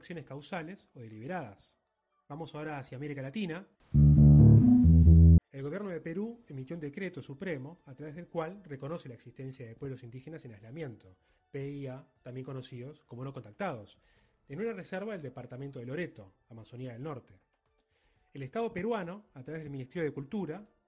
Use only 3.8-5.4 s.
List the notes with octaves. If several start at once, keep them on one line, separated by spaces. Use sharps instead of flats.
D2
D2
A2
B3
E2
E2